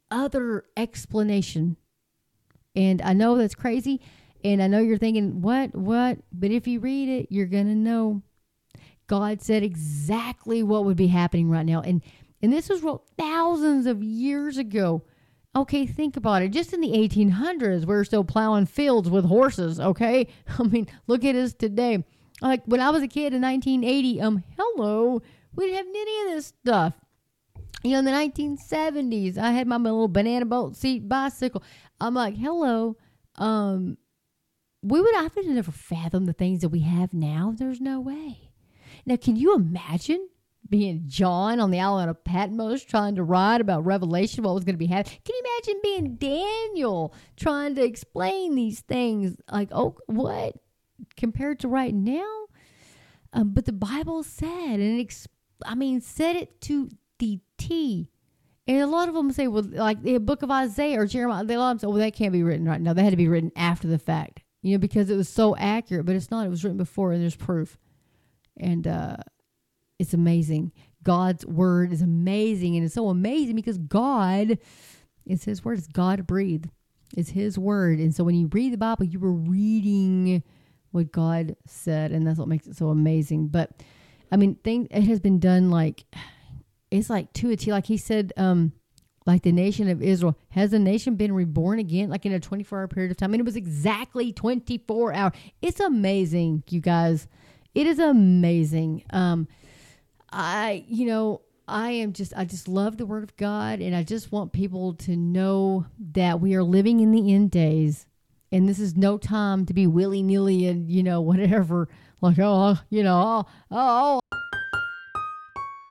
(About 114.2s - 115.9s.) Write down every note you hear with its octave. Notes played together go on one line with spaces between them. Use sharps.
F6
G6
F6
D#6
C#6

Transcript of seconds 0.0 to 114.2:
other explanation. And I know that's crazy. And I know you're thinking, what, what? But if you read it, you're going to know God said exactly what would be happening right now. And and this was wrote thousands of years ago. Okay, think about it. Just in the 1800s, we are still plowing fields with horses. Okay, I mean, look at us today. Like when I was a kid in 1980, um, hello, we didn't have any of this stuff. You know, in the 1970s, I had my little banana boat seat bicycle. I'm like, hello, um, we would have to never fathom the things that we have now. There's no way. Now, can you imagine being John on the island of Patmos trying to write about Revelation, what was going to be happening? Can you imagine being Daniel trying to explain these things? Like, oh, what? Compared to right now? Um, but the Bible said, and it, I mean, said it to the T. And a lot of them say, well, like the book of Isaiah or Jeremiah, they a lot of them say, well, that can't be written right now. That had to be written after the fact, you know, because it was so accurate, but it's not. It was written before, and there's proof and uh, it's amazing. God's word is amazing, and it's so amazing because God, it's His word. It's God breathed. It's His word, and so when you read the Bible, you were reading what God said, and that's what makes it so amazing. But I mean, thing it has been done like it's like to a T. Like He said, um, like the nation of Israel. Has the nation been reborn again, like in a 24 hour period of time? And it was exactly 24 hours. It's amazing, you guys. It is amazing. Um, I, you know, I am just, I just love the Word of God, and I just want people to know that we are living in the end days, and this is no time to be willy nilly and you know whatever. Like, oh, you know, I'll, I'll,